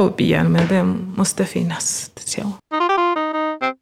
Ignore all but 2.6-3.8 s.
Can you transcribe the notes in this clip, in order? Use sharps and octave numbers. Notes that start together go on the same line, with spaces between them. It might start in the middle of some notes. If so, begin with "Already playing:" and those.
D#4
F4
G4
F4
D#4
D#4
C4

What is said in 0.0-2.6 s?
upp igen. Men det måste finnas. Ja,